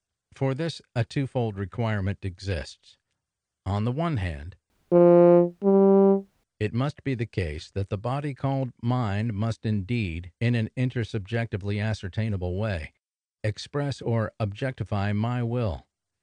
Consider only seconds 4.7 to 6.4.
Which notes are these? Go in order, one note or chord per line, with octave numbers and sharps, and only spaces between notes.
F3
G3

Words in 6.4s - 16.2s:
it must be the case that the body called mind must indeed, in an intersubjectively ascertainable way, express or objectify my will.